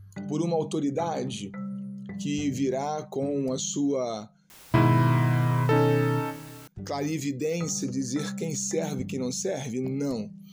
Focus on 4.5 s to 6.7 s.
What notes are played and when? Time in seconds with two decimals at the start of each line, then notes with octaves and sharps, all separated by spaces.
4.74 G#2 B2 D#3 E4
5.69 C#4 D#4 A4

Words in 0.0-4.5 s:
Por uma autoridade que virá com a sua